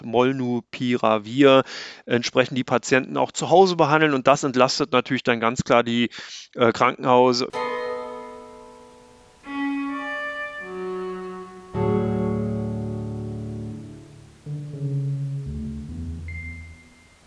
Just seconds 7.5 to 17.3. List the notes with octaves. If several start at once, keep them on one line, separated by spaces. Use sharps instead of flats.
B3 A4 D#5 C6
C#4
D5
F#3
D2 A2 F#3 F#4 G#4 A5
D3
C#3
D2
E2
C7